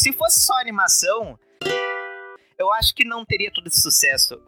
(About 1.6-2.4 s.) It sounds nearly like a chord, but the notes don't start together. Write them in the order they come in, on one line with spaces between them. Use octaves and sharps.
F5 G4 B4